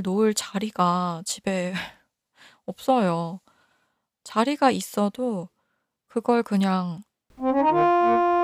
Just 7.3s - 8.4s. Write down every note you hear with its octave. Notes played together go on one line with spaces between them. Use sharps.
C4
C#4
D#4
D#3 F4
A#3